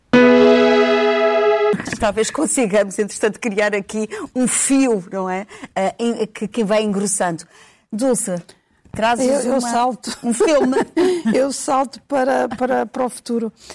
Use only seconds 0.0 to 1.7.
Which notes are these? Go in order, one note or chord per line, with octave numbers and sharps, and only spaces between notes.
B3 G#4 E5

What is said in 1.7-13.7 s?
Talvez consigamos, entretanto, criar aqui um fio, não é? Que, que vai engrossando. Dulce, trazes Eu, eu uma- salto. um filme. eu salto para, para, para o futuro.